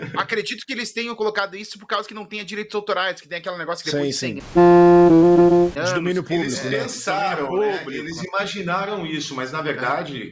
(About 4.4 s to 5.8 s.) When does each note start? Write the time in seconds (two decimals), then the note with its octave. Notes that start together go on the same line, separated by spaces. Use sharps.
4.56 F3
5.10 E3
5.23 F3
5.37 F3
5.50 F3